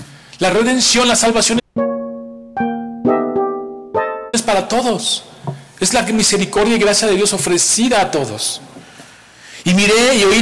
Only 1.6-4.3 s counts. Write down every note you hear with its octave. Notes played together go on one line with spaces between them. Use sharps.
A#3 C#5
A#3 G5
B3 D#4 G4 A4 D#5 E5
G4
A4 C5 D#5 A5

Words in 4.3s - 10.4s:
es para todos. Es la misericordia y gracia de Dios ofrecida a todos. Y miré y oí